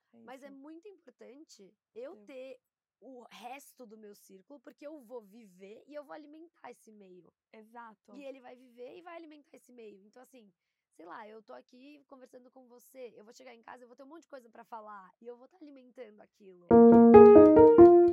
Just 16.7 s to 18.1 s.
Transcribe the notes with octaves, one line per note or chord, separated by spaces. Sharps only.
A#3
A#3
G#4
D#4
A#4
F4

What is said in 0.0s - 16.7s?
Mas é muito importante eu Eu- ter o resto do meu círculo, porque eu vou viver e eu vou alimentar esse meio. Exato. E ele vai viver e vai alimentar esse meio. Então, assim, sei lá, eu tô aqui conversando com você, eu vou chegar em casa, eu vou ter um monte de coisa pra falar e eu vou estar alimentando aquilo.